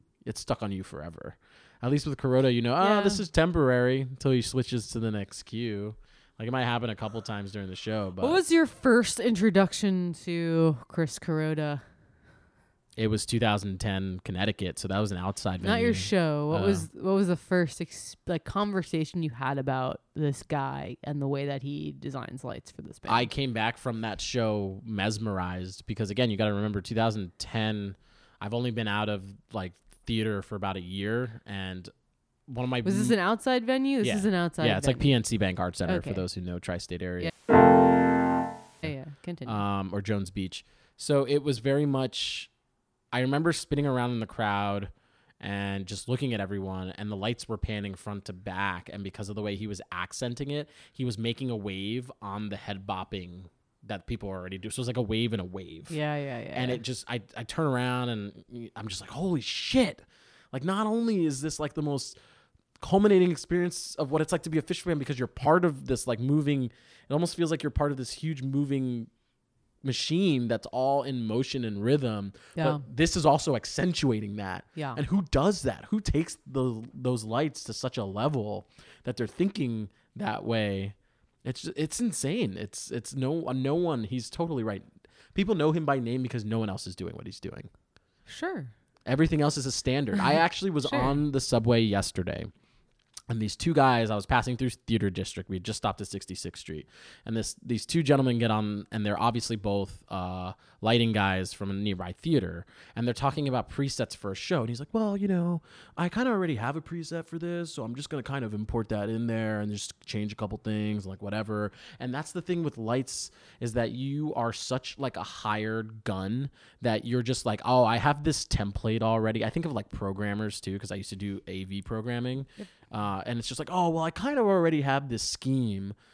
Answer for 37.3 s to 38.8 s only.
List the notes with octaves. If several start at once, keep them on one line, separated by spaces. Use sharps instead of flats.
F2 C3 A3 A#3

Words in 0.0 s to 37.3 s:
it's stuck on you forever at least with Kuroda, you know, oh, Yeah. this is temporary until he switches to the next cue. Like it might happen a couple times during the show, but What was your first introduction to Chris Kuroda? it was 2010 Connecticut, so that was an outside venue. Not your show. What Uh, was what was the first ex- like conversation you had about this guy and the way that he designs lights for this band? I came back from that show mesmerized because again, you got to remember 2010. I've only been out of like theater for about a year, and one of my was this an outside venue? This Yeah. is an outside. yeah, it's like. PNC Bank Art Center for those who know tri-state area.